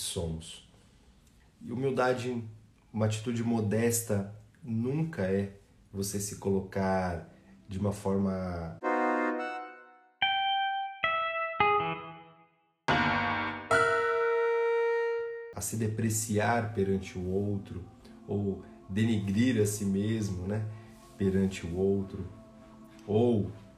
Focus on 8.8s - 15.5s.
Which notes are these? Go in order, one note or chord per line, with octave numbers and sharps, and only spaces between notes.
B3 D#4 F4 F#4 C5
F#5 E6
G5
E5
G#4
E3
G1 D#2 F#7
A#4 E5 F6 F#6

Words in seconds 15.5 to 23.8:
a se depreciar perante o outro ou denigrir a si mesmo, né? Perante o outro ou